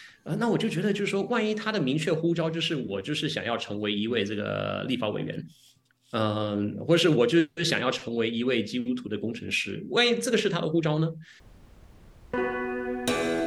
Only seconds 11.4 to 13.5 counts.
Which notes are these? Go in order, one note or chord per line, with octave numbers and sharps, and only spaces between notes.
B3 F#4 B4
E2